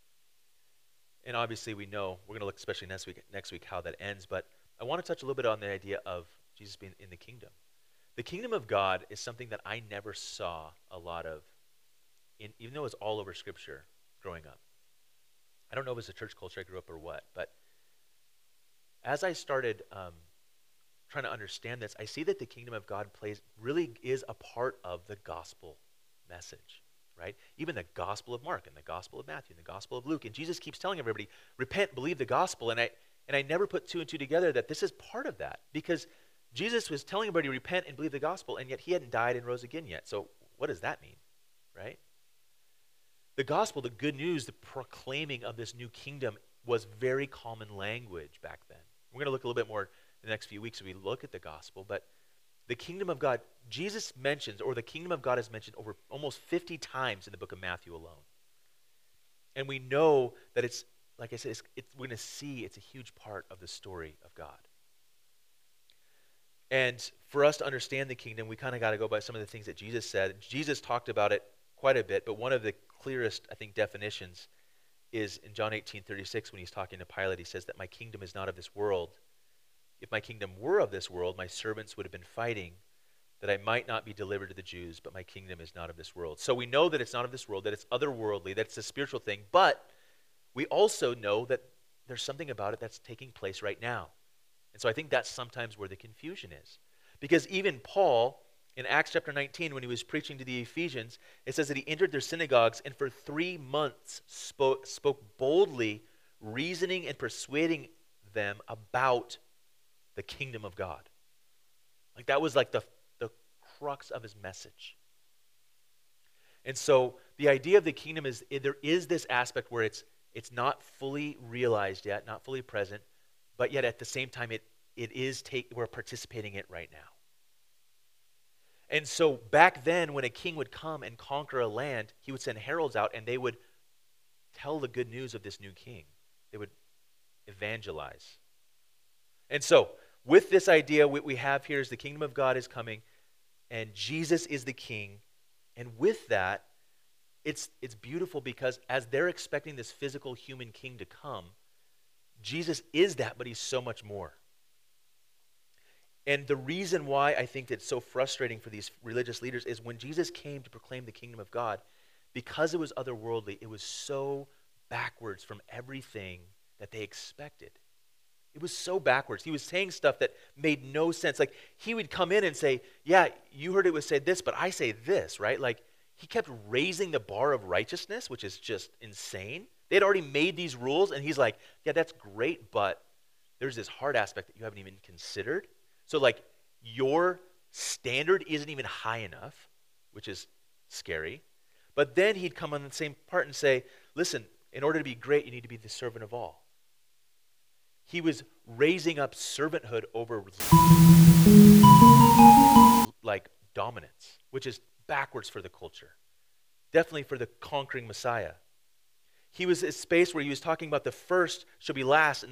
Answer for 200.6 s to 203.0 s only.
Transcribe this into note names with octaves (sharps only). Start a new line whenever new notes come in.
E3 B5
E3
E3
E3
G#3
E3
C#3 B5
A#3 B5
A#3 A#5
A#3 G#5
C#4 A#5
A#3 B5